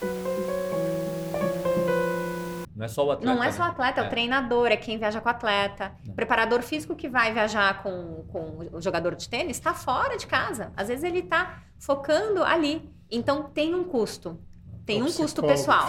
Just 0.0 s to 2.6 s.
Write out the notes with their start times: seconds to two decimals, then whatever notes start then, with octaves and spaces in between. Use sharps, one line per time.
0.02 F#3 B4
0.25 C5
0.37 F#3
0.48 C#5
0.72 E3 C#5
1.06 E3
1.34 D5
1.41 F3 C#5
1.65 C5
1.76 F3
1.88 B4